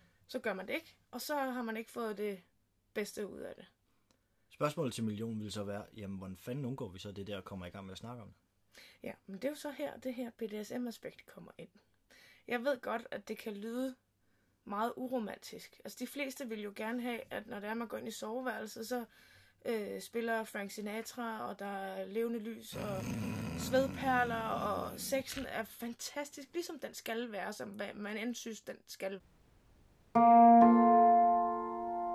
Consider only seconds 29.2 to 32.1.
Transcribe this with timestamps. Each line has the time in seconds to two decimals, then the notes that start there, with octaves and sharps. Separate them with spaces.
30.15 A#3
30.61 F4 A4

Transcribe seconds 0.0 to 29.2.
så gør man det ikke. Og så har man ikke fået det bedste ud af det. Spørgsmålet til millionen vil så være, jamen, hvordan fanden undgår vi så det der og kommer i gang med at snakke om det? Ja, men det er jo så her, det her BDSM-aspekt kommer ind. Jeg ved godt, at det kan lyde meget uromantisk. Altså, de fleste vil jo gerne have, at når det er, man går ind i soveværelset, så øh, spiller Frank Sinatra, og der er levende lys, og svedperler, og sexen er fantastisk, ligesom den skal være, som man end synes, den skal